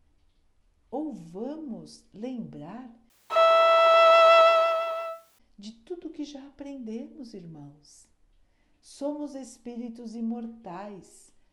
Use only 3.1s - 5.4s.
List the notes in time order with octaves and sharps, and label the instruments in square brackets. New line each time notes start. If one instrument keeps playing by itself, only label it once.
[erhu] E5